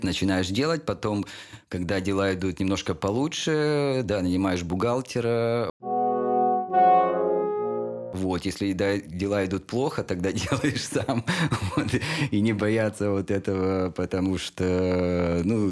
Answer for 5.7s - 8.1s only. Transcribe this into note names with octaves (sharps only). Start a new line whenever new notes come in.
B2 G#3 B3 F#4
F#2 F3 G#3 F#4
G#4
A#2 F3 A#3